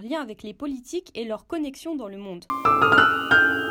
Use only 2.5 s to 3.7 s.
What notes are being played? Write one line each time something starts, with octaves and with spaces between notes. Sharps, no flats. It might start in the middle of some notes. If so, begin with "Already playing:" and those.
Already playing: C6 D6
D6 E6
D#6 F6
F6
E6 F#6
F6 G6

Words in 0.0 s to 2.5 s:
liens avec les politiques et leurs connexions dans le monde.